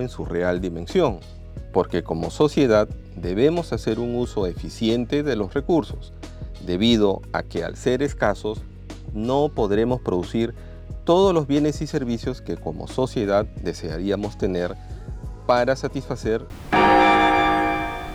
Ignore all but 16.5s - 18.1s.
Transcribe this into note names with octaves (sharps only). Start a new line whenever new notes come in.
G#1 D#4 F#4 A#4 C5 F#5 A#5 D6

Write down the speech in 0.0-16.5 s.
en su real dimensión, porque como sociedad debemos hacer un uso eficiente de los recursos, debido a que al ser escasos no podremos producir todos los bienes y servicios que como sociedad desearíamos tener para satisfacer